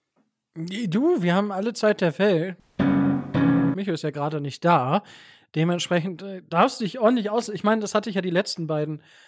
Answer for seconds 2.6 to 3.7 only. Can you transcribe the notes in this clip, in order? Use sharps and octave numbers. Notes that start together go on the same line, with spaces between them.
F#1 G3 B3 C#4
F1 G2 E3 C#4